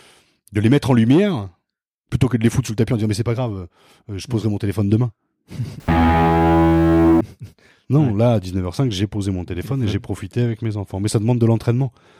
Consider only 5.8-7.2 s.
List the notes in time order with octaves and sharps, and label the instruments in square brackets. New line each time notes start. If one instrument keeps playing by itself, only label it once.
[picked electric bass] E2